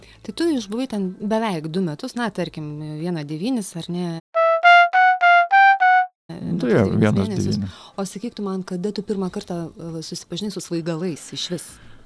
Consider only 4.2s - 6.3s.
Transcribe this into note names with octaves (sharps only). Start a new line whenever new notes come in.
E5
F5
F#5
F5
G5
F#5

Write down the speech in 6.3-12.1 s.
Nu, Tai devynis vienas devynis. O sakyk tu man, kada tu pirmą kartą e, susipažinai su svaigalais iš vis?